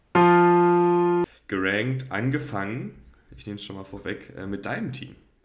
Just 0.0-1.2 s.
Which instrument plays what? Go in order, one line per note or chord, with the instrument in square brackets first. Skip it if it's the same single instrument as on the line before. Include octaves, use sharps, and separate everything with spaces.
[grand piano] F3 F4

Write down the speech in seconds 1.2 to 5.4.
gerankt, angefangen, ich nehme es schon mal vorweg, äh, mit deinem Team.